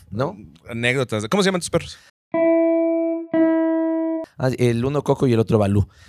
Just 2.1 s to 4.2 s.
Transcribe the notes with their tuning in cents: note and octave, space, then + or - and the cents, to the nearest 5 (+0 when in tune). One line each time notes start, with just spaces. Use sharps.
E4 +5
E4 -25